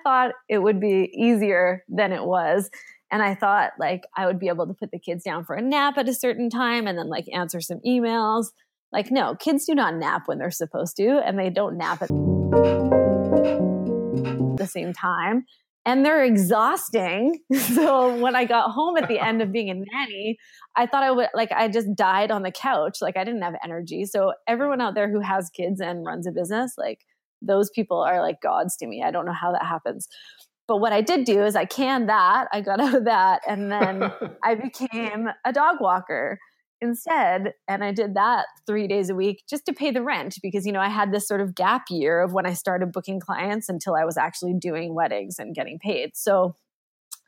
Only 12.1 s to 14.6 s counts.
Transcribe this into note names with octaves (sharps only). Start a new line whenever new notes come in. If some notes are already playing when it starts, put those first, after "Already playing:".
Already playing: F#2 D3
F#2
C4 A#4 D5
C4
C5 D#5
G3
D4 C5 D#5
F#3
A#3
C3
C3